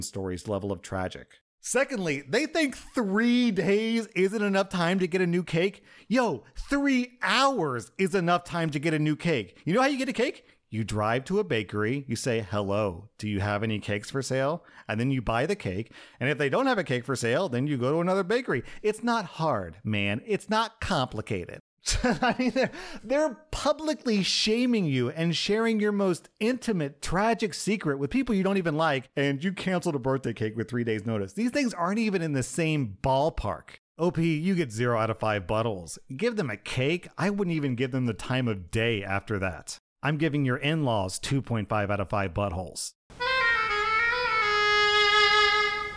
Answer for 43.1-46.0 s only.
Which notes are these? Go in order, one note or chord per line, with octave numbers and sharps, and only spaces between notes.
B4
C5
A#4
A4
G#4
A4
A#4
B4
A4
G#4